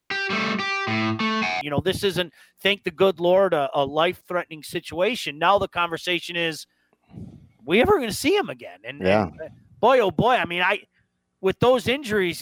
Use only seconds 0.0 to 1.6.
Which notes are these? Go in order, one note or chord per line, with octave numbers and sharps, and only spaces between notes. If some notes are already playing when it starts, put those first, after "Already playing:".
G4
G3 A3
G4
A2
A3
F#5 G#5